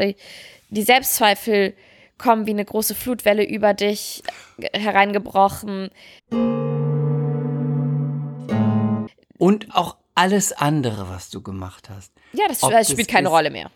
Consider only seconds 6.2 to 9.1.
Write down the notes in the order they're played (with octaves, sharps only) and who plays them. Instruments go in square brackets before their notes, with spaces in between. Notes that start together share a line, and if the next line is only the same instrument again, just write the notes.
[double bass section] D3 B3 [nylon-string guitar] A#3 G#4 C5
[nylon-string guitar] A2 G#3 C#5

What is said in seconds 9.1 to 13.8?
Und auch alles andere, was du gemacht hast. Ja, das das spielt keine ist- Rolle mehr.